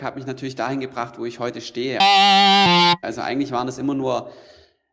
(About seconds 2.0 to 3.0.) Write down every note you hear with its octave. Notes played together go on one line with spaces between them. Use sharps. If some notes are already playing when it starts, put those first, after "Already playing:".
Already playing: G3
F3